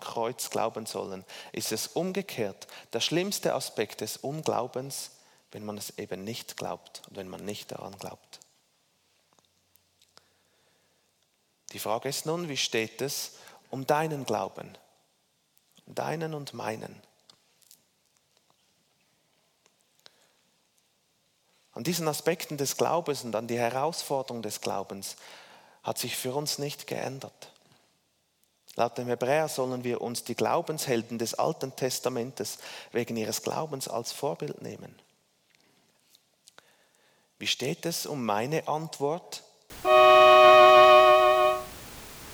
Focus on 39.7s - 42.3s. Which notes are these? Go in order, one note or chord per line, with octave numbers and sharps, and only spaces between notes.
F#4 D#5